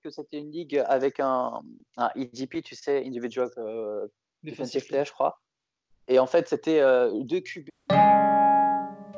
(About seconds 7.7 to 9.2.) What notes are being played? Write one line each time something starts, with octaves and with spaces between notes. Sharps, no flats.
G3 G#3 C#4 D5